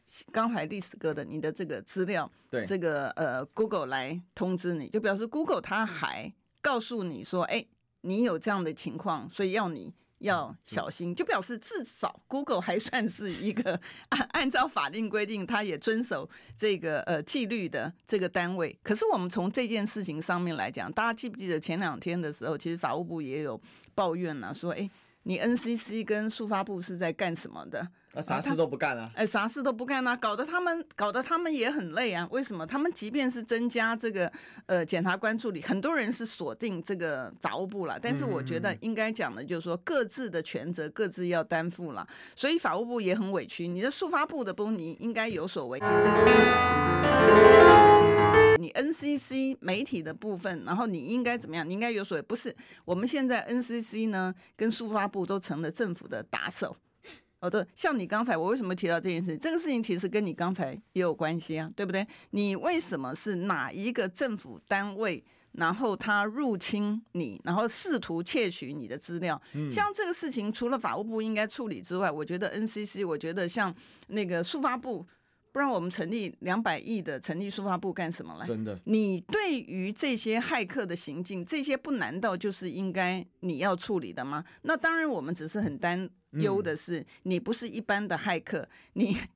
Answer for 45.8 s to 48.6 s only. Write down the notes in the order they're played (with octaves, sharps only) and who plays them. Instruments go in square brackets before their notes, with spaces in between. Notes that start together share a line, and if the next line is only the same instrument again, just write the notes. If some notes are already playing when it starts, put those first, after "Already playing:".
Already playing: [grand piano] A2 G#3
F3
F3 G#3
A3
A2
B3
F2 B3
F2
D3
F3
A2 D4
C4
F3 A3
G#3
F3 A3
C4
A2 E4
F4
G#2 G#4
E3
E3
G#2
A4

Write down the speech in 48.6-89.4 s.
你 NCC 媒体的部分，然后你应该怎么样？你应该有所为。不是，我们现在 NCC 呢，跟速发部都成了政府的打手。哦，对，像你刚才，我为什么提到这件事？这个事情其实跟你刚才也有关系啊，对不对？你为什么是哪一个政府单位，然后他入侵你，然后试图窃取你的资料？嗯，像这个事情，除了法务部应该处理之外，我觉得 NCC，我觉得像 那个速发部。不然我们成立两百亿的成立书发部干什么来？真的，你对于这些骇客的行径，这些不难道就是应该你要处理的吗？那当然，我们只是很担忧的是，你不是一般的骇客，你。